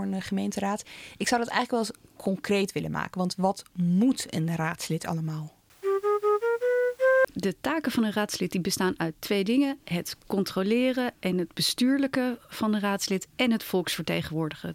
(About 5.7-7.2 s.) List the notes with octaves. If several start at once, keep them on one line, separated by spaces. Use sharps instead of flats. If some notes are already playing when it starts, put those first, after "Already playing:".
G4
G#4
G#4
A#4
B4
C5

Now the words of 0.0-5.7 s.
een gemeenteraad. Ik zou dat eigenlijk wel eens concreet willen maken. Want wat moet een raadslid allemaal?